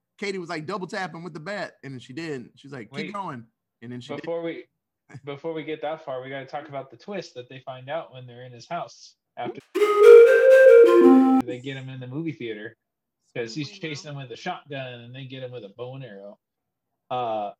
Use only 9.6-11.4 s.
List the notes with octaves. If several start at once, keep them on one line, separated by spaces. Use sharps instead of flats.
F4
G#4
A#4
C5
C5
A#4
F4
C4